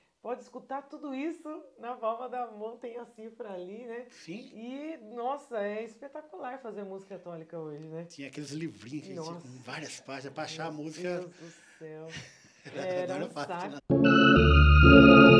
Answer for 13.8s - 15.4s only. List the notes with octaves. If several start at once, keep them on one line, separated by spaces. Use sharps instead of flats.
C#3 F3 A3 C#4
E6 F#6
D2 D#6 F6
C#3 F3 A3 C#4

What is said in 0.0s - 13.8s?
pode escutar tudo isso na palma da mão, tem a cifra ali, né? Sim. E, nossa, é espetacular fazer música católica hoje, né? Tinha aqueles livrinhos que Nossa. tinha com várias páginas para achar a Meu música. Deus do céu. Era era um fácil, não.